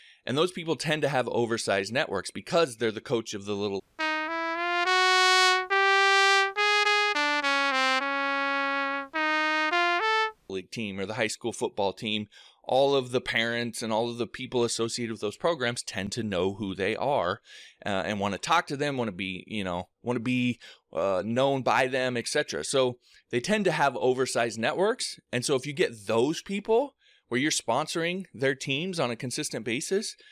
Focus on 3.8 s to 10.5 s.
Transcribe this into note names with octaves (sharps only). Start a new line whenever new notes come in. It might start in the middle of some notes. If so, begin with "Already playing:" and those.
D#4
E4
F4
F#4
G4
G#4
G#4
D4
C#4
C4
C#4
D#4
F4
A4